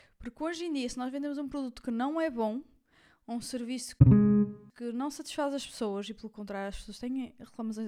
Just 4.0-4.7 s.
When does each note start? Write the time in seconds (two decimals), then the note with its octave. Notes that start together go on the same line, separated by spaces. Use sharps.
4.01 C#3
4.06 C3
4.11 G#3